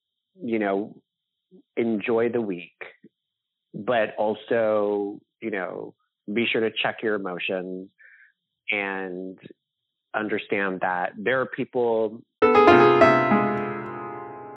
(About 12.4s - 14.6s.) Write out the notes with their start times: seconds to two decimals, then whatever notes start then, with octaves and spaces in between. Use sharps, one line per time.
12.42 B3 A4
12.55 G#4
12.67 C3 F4
12.80 G#4
13.01 C3 E5
13.31 G#3